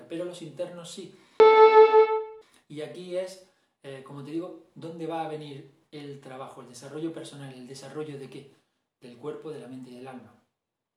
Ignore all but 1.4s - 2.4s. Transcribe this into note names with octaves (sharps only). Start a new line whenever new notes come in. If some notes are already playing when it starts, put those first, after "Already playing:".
Already playing: A4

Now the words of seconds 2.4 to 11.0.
Y aquí es, como te digo, dónde va a venir el trabajo, el desarrollo personal, el desarrollo de qué? Del cuerpo, de la mente y del alma.